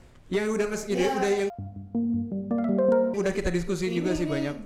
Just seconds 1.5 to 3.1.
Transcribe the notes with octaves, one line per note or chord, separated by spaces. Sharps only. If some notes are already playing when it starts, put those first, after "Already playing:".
Already playing: F5
G2
G2
A#3
G2
G3
A#3 D5
F5
G3 E5
C5
A#3 A#4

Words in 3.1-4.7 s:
udah kita diskusin juga sih banyak.